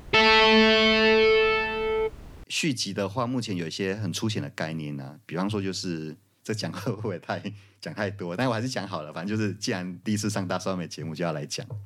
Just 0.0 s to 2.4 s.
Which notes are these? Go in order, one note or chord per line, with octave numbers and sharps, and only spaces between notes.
A4 E5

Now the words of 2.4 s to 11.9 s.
续集的话，目前有一些很粗浅的概念呢、比方说就是。这讲会不会太讲太多？但我还是讲好了，反正就是既然第一次上大酸梅节目，就要来讲。